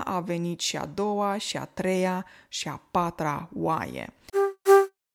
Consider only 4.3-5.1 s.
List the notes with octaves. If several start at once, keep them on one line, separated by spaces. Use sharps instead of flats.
G4
G4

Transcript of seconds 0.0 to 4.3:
a venit și a doua, și a treia, și a patra oaie.